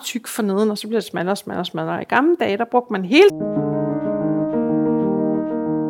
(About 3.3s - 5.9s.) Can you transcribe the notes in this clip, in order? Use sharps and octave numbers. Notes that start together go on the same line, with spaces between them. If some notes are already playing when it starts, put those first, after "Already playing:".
Already playing: D#3
G#3
D3
D#4
D4
G#3
D#3
D#4
A#3
D#3
A#3
G3
D#4
D#4
A#3
D#3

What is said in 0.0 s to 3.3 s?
tyk for neden, og så bliver det smallere og smallere og smallere. I gamle dage, der brugte man hele